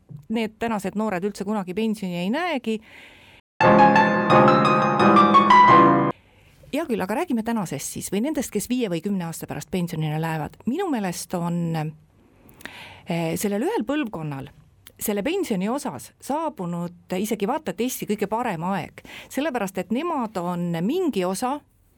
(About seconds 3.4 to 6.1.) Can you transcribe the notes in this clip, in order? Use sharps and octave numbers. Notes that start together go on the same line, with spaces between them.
E2 C3 F3 G#3 C#4 A5
G#5
A5
D2 C3 F3 G#3 C#4 D#6
E6
D#6
D#6
G#2 E3 G3 D#6
D6
C#6
B5
C#2 C#3 E3 G3 B3 C6